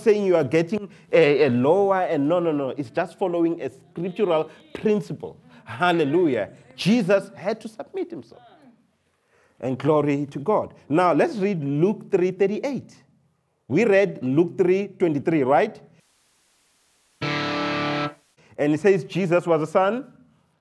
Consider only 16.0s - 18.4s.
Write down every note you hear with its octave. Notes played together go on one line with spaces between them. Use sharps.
D3 E4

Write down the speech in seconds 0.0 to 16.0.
saying you are getting a, a lower and no, no, no. It's just following a scriptural principle. Hallelujah. Jesus had to submit himself. And glory to God. Now let's read Luke 3:38. We read Luke 3:23, right?